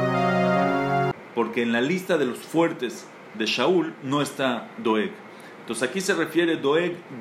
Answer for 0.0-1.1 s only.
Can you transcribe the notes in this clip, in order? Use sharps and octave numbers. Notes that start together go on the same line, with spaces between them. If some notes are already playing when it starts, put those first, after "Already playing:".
Already playing: C3 F#3 D#5
F5
C#3 F#3